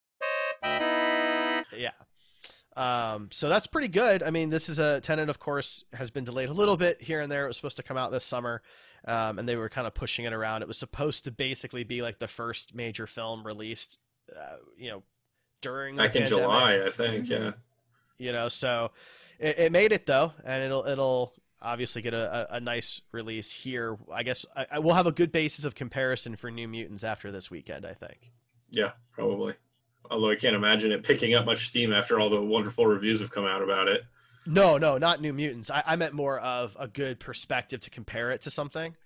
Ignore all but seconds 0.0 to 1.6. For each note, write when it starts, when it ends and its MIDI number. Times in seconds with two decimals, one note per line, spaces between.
0.22 0.51 72
0.22 0.51 73
0.22 0.51 75
0.63 0.78 38
0.63 0.78 75
0.63 0.78 76
0.63 0.78 79
0.63 0.78 83
0.80 1.59 59
0.80 1.59 63
0.80 1.59 64
0.80 1.59 75
0.80 1.59 83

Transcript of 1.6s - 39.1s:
Yeah. Um, so that's pretty good. I mean, this is a Tenet, of course, has been delayed a little bit here and there. It was supposed to come out this summer, um, and they were kind of pushing it around. It was supposed to basically be like the first major film released, uh, you know, during back in pandemic. July, I think. Mm-hmm. Yeah. You know, so it, it, made it though, and it'll it'll obviously get a, a, a nice release here. I guess I, I will have a good basis of comparison for New Mutants after this weekend. I think. Yeah, probably. Although I can't imagine it picking up much steam after all the wonderful reviews have come out about it. No, no, not New Mutants. I, I meant more of a good perspective to compare it to something.